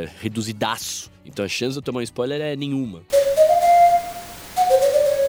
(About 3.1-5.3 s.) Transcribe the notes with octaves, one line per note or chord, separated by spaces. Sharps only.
C#5
D#5
F5
F5
F#5
C5
C#5
D5
C#5